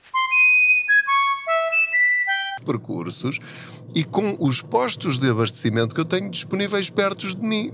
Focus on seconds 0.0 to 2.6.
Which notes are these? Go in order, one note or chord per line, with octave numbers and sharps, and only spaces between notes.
C6
D#7
G#6
C#6
E5
E7
B6
G5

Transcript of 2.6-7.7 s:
percursos e com os postos de abastecimento que eu tenho disponíveis perto de mim.